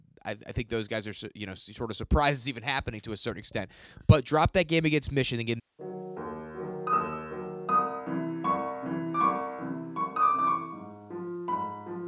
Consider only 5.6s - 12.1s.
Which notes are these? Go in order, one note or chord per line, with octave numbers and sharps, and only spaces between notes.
D#3 F#3
D#2
D#3 F#3
D#6
D#2 E6
D#3 F#3
C2 D#6
C3 E3
C2 C#6
C3 E3
D6
C2 C#6
C3 E3
C2 C#6
D#6
D6
C3 E3 D6
C#6
G#2
F3
G#2 B5
F3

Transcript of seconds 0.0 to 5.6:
I, I, think those guys are you know sort of surprised it's even happening to a certain extent. But drop that game against Michigan again.